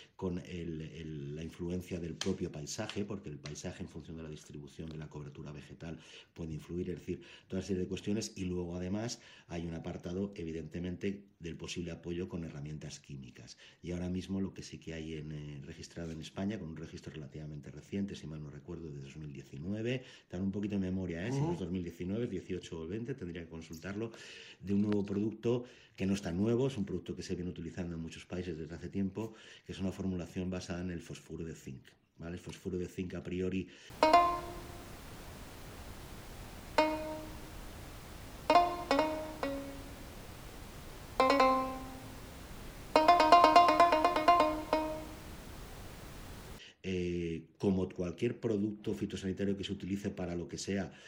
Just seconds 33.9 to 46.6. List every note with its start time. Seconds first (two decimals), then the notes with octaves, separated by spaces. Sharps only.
34.03 D#4
34.13 F4
36.78 D#4
38.50 D#4
38.55 F4
38.91 C#4
38.99 D#4
39.43 C#4
41.20 C4
41.30 C#4
41.40 C4
42.96 D#4
43.08 F4
43.20 D#4
43.32 F4
43.44 D#4
43.56 F4
43.68 D#4
43.80 F4
43.92 D#4
44.04 F4
44.16 D#4
44.28 F4
44.40 D#4
44.73 D#4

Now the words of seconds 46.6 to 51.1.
eh, como cualquier producto fitosanitario que se utilice para lo que sea,